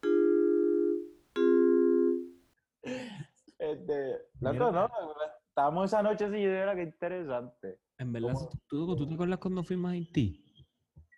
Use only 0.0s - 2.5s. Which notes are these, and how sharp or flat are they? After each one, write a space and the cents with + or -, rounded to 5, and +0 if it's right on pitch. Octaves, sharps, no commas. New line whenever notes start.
D4 +35 F4 -10 G#4 -10
C4 +15 F4 +0 G#4 -20